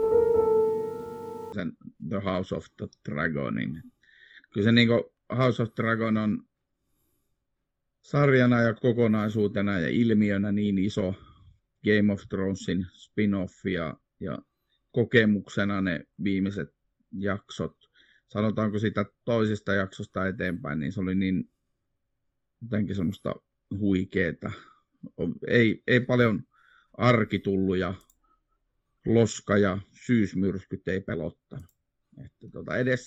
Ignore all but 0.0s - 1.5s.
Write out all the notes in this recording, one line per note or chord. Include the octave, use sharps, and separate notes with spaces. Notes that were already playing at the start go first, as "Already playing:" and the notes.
Already playing: A4
A#4
A4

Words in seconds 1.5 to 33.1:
sen The House of the Dragonin. Kyllä se niin House of Dragon on sarjana ja kokonaisuutena ja ilmiönä niin iso Game of Thronesin spin-off ja, ja kokemuksena ne viimeiset jaksot. Sanotaanko sitä toisesta jaksosta eteenpäin, niin se oli niin jotenkin semmoista huikeeta. Ei, ei paljon arki tullut ja loska ja syysmyrskyt ei pelottanut. Että tota, edes